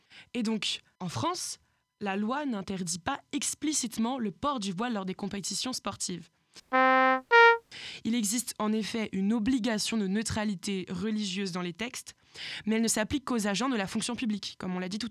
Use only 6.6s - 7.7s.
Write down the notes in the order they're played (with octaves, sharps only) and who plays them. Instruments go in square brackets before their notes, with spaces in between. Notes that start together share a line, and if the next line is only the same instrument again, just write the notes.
[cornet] C4
A#4